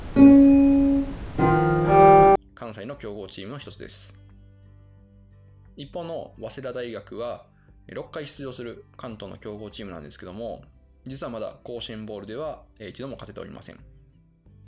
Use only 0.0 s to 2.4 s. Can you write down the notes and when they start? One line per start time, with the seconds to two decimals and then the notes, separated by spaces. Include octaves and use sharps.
0.16 C#4
1.38 D#3 F3
1.85 G3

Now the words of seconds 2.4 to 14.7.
関西の強豪チームの一つです。一方の早稲田大学は 6回出場する関東の強豪チームなんですけども、実はまだ甲子園ボールでは一度も勝てておりません。